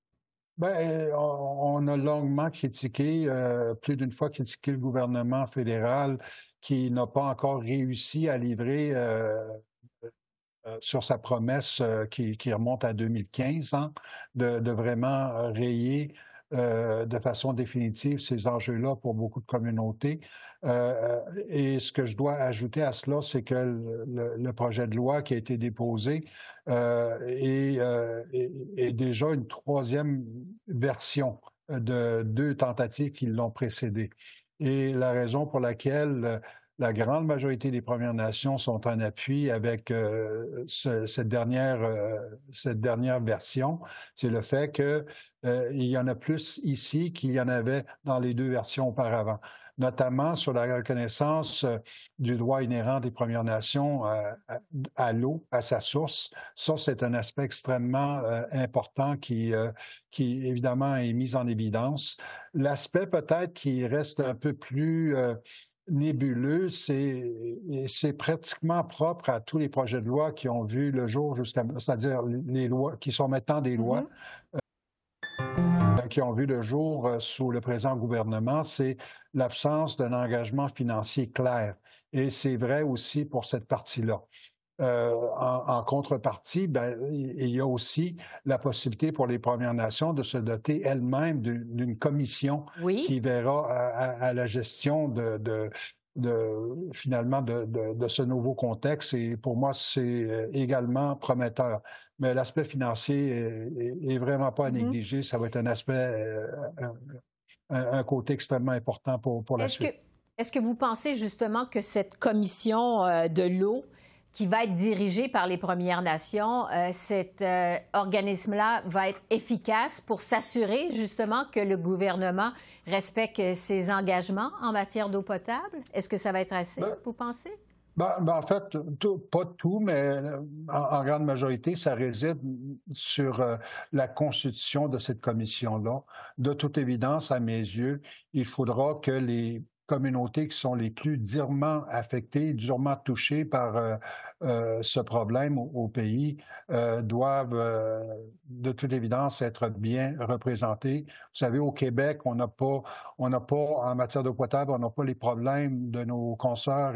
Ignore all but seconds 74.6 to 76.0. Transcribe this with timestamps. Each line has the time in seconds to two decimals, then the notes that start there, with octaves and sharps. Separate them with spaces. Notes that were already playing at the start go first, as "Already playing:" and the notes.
75.23 A6
75.38 C3
75.58 F3
75.80 G#2